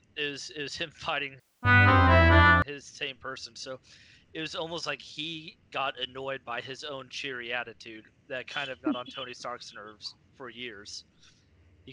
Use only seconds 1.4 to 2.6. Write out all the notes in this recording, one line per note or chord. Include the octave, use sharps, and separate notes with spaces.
G2 B3
F#2 C4
F2
E4
E2
F2 D4